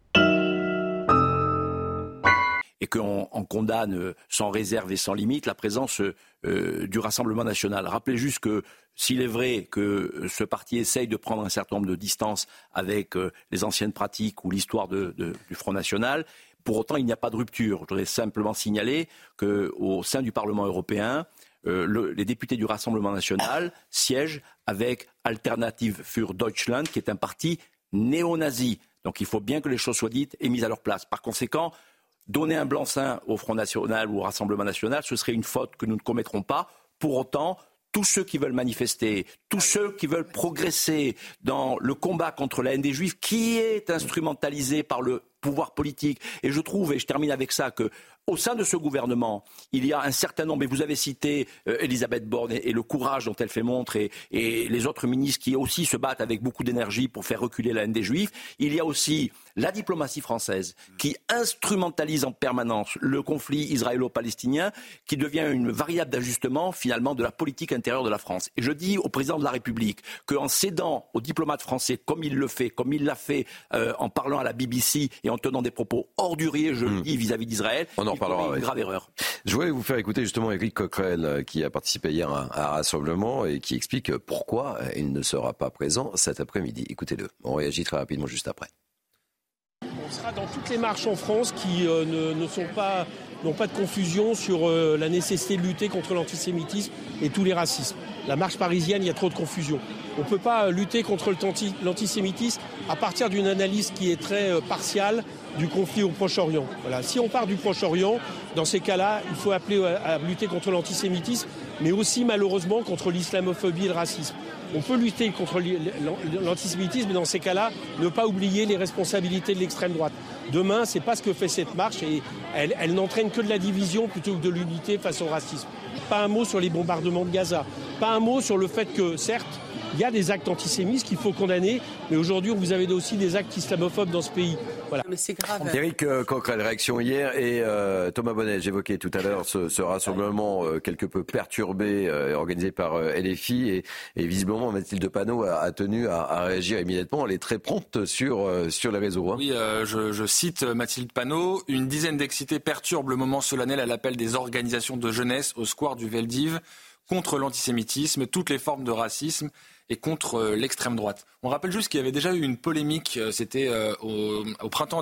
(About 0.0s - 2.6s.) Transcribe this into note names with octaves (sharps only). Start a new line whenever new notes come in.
D#3 F#3 E5 F6 E7 F#7
F1 D#6 E6
B5 C#6 F#6 B6 C7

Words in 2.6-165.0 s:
et qu'on condamne sans réserve et sans limite la présence du Rassemblement national. Rappelez juste que s'il est vrai que ce parti essaye de prendre un certain nombre de distances avec les anciennes pratiques ou l'histoire du Front national, pour autant, il n'y a pas de rupture. Je voudrais simplement signaler qu'au sein du Parlement européen, euh, les députés du Rassemblement national siègent avec Alternative für Deutschland, qui est un parti néo-nazi. Donc il faut bien que les choses soient dites et mises à leur place. Par conséquent, donner un blanc-seing au Front National ou au Rassemblement National, ce serait une faute que nous ne commettrons pas. Pour autant, tous ceux qui veulent manifester, tous ceux qui veulent progresser dans le combat contre la haine des juifs, qui est instrumentalisé par le pouvoir politique. Et je trouve, et je termine avec ça, que au sein de ce gouvernement, il y a un certain nombre, et vous avez cité euh, Elisabeth Borne et, le courage dont elle fait montre, et, les autres ministres qui aussi se battent avec beaucoup d'énergie pour faire reculer la haine des Juifs. Il y a aussi la diplomatie française qui instrumentalise en permanence le conflit israélo-palestinien, qui devient une variable d'ajustement finalement de la politique intérieure de la France. Et je dis au président de la République qu'en cédant aux diplomates français, comme il le fait, comme il l'a fait euh, en parlant à la BBC et en tenant des propos orduriers, je le hmm. dis, vis-à-vis d'Israël, en parlera. Une grave erreur. Je voulais vous faire écouter justement Eric Coquerel euh, qui a participé hier à un rassemblement et qui explique pourquoi il ne sera pas présent cet après-midi. Écoutez-le. On réagit très rapidement juste après. On sera dans toutes les marches en France qui euh, ne, sont pas n'ont pas de confusion sur euh, la nécessité de lutter contre l'antisémitisme et tous les racismes. La marche parisienne, il y a trop de confusion. On ne peut pas lutter contre l'antisémitisme à partir d'une analyse qui est très euh, partiale du conflit au Proche-Orient. Voilà. Si on part du Proche-Orient, dans ces cas-là, il faut appeler à lutter contre l'antisémitisme, mais aussi malheureusement contre l'islamophobie et le racisme. On peut lutter contre l'antisémitisme, mais dans ces cas-là, ne pas oublier les responsabilités de l'extrême droite. Demain, c'est pas ce que fait cette marche et elle, elle n'entraîne que de la division plutôt que de l'unité face au racisme. Pas un mot sur les bombardements de Gaza. Pas un mot sur le fait que, certes, il y a des actes antisémites qu'il faut condamner, mais aujourd'hui, vous avez aussi des actes islamophobes dans ce pays. Voilà. Mais c'est grave. Eric euh, Coquerel, réaction hier, et euh, Thomas Bonnet, j'évoquais tout à l'heure ce, rassemblement euh, quelque peu perturbé, organisé par LFI, et, et, visiblement Mathilde Panot a, tenu à, réagir immédiatement. Elle est très prompte sur, sur les réseaux. Hein. Oui, je, je, cite Mathilde Panot. Une dizaine d'excités perturbe le moment solennel à l'appel des organisations de jeunesse au square du Veldiv contre l'antisémitisme, toutes les formes de racisme et contre euh, l'extrême droite. On rappelle juste qu'il y avait déjà eu une polémique, euh, c'était euh, au, printemps